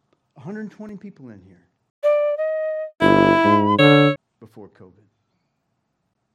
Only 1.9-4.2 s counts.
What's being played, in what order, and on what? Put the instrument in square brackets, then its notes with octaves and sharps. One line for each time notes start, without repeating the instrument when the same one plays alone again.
[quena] D5
D#5
[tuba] G1 [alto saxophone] E4 [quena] B5
[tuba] G#2
[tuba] D3 [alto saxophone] C#5 [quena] E6